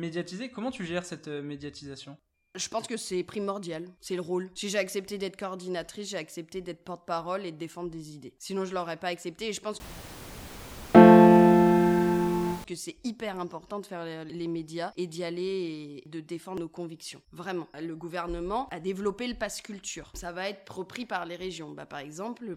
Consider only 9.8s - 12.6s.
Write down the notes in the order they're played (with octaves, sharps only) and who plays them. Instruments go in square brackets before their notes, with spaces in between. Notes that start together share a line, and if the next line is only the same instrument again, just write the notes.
[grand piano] F3 [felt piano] A3